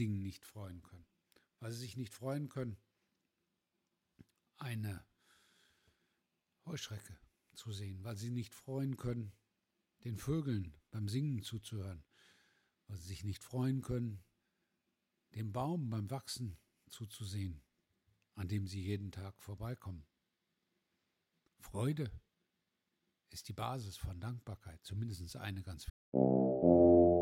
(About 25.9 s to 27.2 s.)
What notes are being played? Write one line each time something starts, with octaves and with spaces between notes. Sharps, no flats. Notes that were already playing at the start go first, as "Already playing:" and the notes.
C2
F2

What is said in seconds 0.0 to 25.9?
Dingen nicht freuen können, weil sie sich nicht freuen können, eine Heuschrecke zu sehen, weil sie nicht freuen können, den Vögeln beim Singen zuzuhören, weil sie sich nicht freuen können, dem Baum beim Wachsen zuzusehen, an dem sie jeden Tag vorbeikommen. Freude ist die Basis von Dankbarkeit, zumindest eine ganz